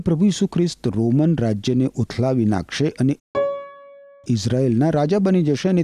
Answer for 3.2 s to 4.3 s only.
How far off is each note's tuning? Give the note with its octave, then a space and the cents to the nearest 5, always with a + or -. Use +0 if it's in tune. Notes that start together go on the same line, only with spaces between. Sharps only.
C#5 +20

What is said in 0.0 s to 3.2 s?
પ્રભુ ઈસુ ખ્રિસ્ત રોમન રાજ્યને ઉથલાવી નાખશે અને